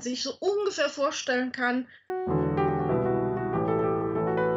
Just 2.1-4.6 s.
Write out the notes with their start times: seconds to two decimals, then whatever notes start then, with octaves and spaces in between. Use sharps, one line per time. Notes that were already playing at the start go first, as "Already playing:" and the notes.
Already playing: F#4
2.26 E1 E2 D3
2.57 G4
2.68 G4
2.79 F#4
2.89 C2 B2 E4
3.05 F#4
3.37 F#4
3.53 A1 A2 E3 G4
3.68 A4
3.79 A4
3.84 G4
4.00 A4
4.15 A1 A2 E3 A4
4.27 F#4
4.37 B4